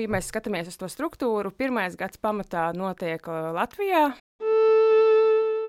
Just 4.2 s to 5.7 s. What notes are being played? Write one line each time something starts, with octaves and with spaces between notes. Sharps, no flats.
A4